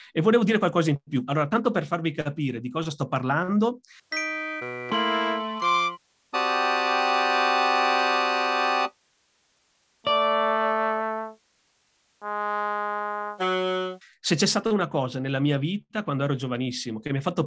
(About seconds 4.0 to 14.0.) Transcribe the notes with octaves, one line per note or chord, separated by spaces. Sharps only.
D#4 B6 D7
B2
A3 A#3 E4 C6 F#7
F3 C6 D6
C4 F#4 G4 D5 A5 D#6
A3 D5
G#3
F#3